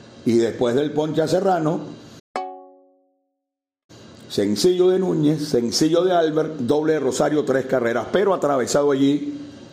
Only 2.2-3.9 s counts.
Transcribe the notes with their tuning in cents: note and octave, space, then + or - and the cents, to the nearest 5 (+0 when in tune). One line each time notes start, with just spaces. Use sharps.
C#4 +0 F#4 +10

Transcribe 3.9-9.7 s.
sencillo de Núñez, sencillo de Albert, doble de Rosario, tres carreras, pero atravesado allí